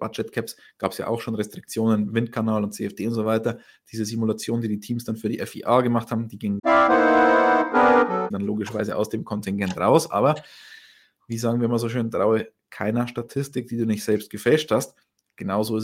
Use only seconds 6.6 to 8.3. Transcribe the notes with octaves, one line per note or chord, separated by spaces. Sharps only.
C4 E4 D5 E5 F5
A#3 B3 D#4 E4 C5 F#5
B3 C4 D4 G#4 A#4 B4
F#3 A4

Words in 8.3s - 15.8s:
dann logischerweise aus dem Kontingent raus. Aber wie sagen wir mal so schön, traue keiner Statistik, die du nicht selbst gefälscht hast. Genauso ist